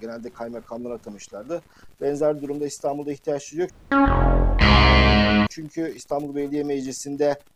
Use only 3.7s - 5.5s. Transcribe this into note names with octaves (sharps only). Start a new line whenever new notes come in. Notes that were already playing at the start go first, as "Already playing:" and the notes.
C#4
F1
C2 G#2